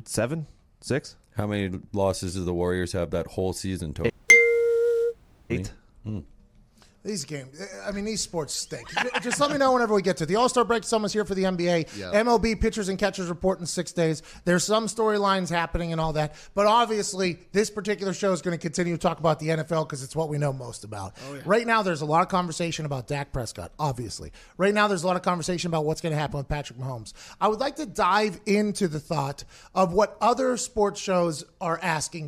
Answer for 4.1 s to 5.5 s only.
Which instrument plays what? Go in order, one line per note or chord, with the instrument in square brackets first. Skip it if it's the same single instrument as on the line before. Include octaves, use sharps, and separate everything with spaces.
[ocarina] A#4 [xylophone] C7